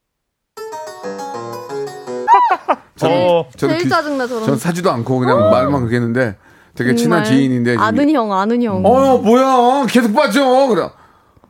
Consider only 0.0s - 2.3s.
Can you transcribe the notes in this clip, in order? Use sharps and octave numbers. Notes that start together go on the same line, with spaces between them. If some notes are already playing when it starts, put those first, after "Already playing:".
A4
D#4
F#4
G2
C#4
A#2
B4
C#3
F#4
B2